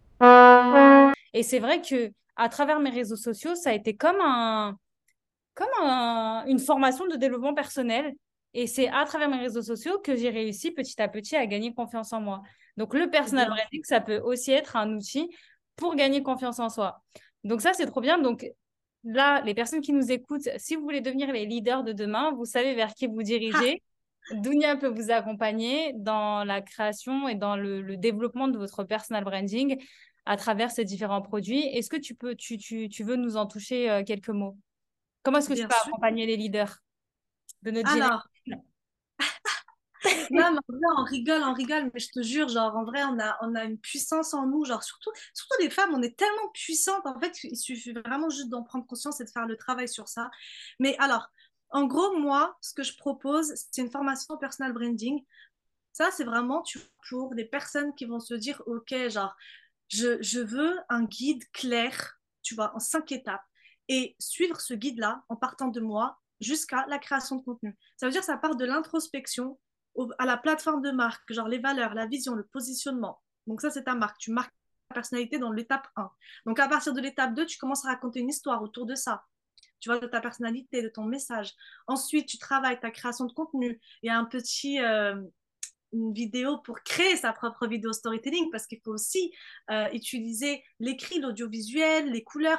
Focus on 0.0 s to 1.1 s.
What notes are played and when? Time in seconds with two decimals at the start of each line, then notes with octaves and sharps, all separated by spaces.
0.21 B3
0.73 C#4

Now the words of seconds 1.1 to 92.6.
Et c'est vrai que, à travers mes réseaux sociaux, ça a été comme un, comme une formation de développement personnel et c'est à travers mes réseaux sociaux que j'ai réussi petit à petit à gagner confiance en moi. Donc, le personal branding, ça peut aussi être un outil pour gagner confiance en soi. Donc, ça, c'est trop bien. Donc, là, les personnes qui nous écoutent, si vous voulez devenir les leaders de demain, vous savez vers qui vous dirigez. Dounia peut vous accompagner dans la création et dans le, développement de votre personal branding à travers ces différents produits. Est-ce que tu peux, tu, tu, tu veux nous en toucher euh, quelques mots? Comment est-ce que tu peux accompagner les leaders de notre Alors, non, mais en vrai, on rigole, on rigole, mais je te jure, genre, en vrai, on a, on a une puissance en nous, genre, surtout, surtout les femmes, on est tellement puissantes, en fait, il suffit vraiment juste d'en prendre conscience et de faire le travail sur ça. Mais alors, en gros, moi, ce que je propose, c'est une formation personal branding. Ça, c'est vraiment tu, pour des personnes qui vont se dire, OK, genre, je, je veux un guide clair, tu vois, en cinq étapes, et suivre ce guide-là en partant de moi jusqu'à la création de contenu. Ça veut dire ça part de l'introspection à la plateforme de marque, genre les valeurs, la vision, le positionnement. Donc ça, c'est ta marque. Tu marques ta personnalité dans l'étape 1. Donc à partir de l'étape 2, tu commences à raconter une histoire autour de ça. Tu vois, de ta personnalité, de ton message. Ensuite, tu travailles ta création de contenu. Il y a un petit... Euh, une vidéo pour créer sa propre vidéo storytelling parce qu'il faut aussi euh, utiliser l'écrit, l'audiovisuel, les couleurs.